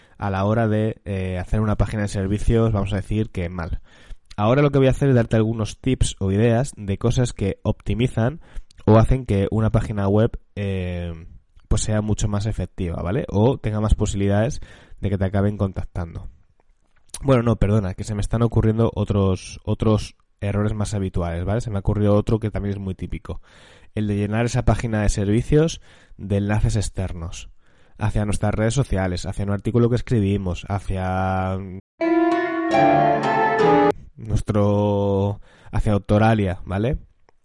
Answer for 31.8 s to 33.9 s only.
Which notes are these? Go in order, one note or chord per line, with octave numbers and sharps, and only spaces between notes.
E4 F4
F#4
D2 D3 F4 C#5 E5 G5
C3 G4 A4
E2 E3 B3 D4 G#4 A4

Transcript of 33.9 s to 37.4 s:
nuestro, hacia Doctoralia, ¿vale?